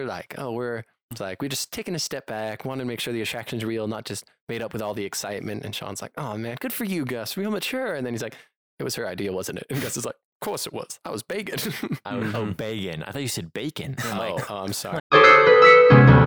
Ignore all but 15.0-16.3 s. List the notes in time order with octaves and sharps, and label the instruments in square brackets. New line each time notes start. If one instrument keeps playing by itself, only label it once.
[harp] G4 A4 C5 C#5 D6 D#6
D#6 E6 F#6 G6 C7 C#7
B4
E6 B6 C#7
C3 G#3 B3 C#4
D2 G3